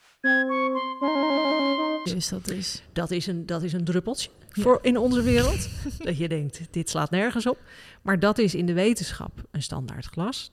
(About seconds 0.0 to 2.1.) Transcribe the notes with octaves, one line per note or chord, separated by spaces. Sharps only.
C4 G#6
C#6
C6
C#4 C6
D#4
C#4
D#4
C#4
D#4
C#4
D#4
C#4
D#4